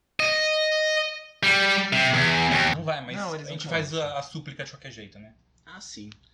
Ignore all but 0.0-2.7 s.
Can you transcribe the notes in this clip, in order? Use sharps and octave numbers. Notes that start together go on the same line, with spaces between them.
D#5
G3
C3
E2
D#2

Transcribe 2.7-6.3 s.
Não vai, mas Não, a gente faz a, a súplica de qualquer jeito, né? Ah, sim.